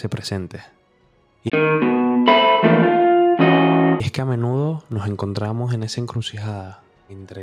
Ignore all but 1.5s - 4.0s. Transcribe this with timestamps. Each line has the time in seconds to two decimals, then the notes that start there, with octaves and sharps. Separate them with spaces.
1.53 D#3
1.82 B2
2.28 A4 C5 E5 B5
2.63 E3 F3 A3 A#3 D#4
2.83 F4
3.39 E3 C#4 F#4 D#5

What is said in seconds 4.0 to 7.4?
es que a menudo nos encontramos en esa encrucijada entre